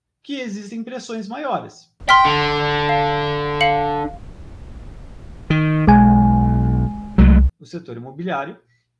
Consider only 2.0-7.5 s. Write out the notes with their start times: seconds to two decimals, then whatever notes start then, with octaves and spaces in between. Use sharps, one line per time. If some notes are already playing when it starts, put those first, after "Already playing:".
2.09 G5 C6 F6 B6
2.25 D3
2.89 F5
3.61 F5 C#7 F#7
5.50 D#3
5.87 B1 G#3 G#5
7.18 C2 F#3 G#3 A3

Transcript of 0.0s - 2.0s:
que existem pressões maiores.